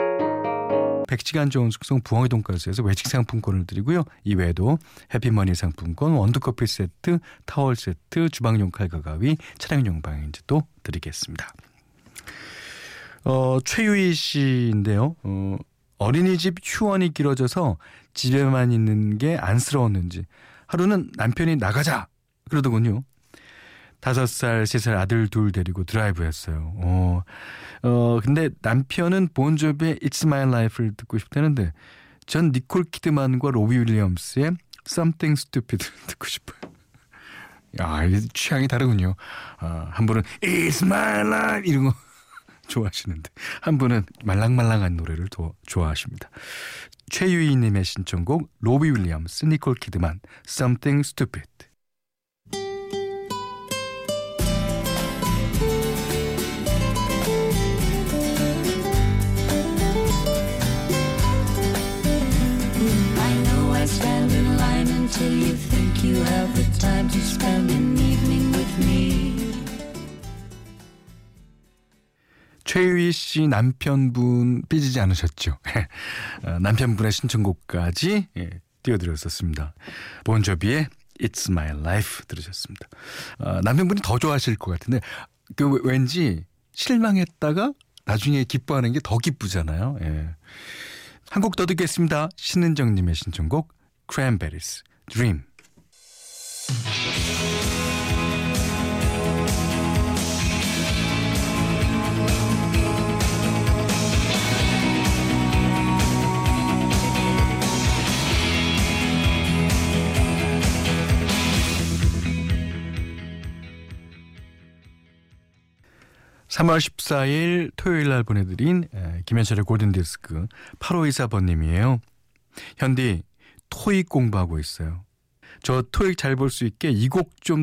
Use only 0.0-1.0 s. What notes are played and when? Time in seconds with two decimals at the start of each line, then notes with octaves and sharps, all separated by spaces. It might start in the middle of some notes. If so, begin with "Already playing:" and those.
Already playing: F3 G#4 A#4 C#5
0.19 G#2 D#3 D#4
0.44 A#3
0.69 G#2 D#3 C#4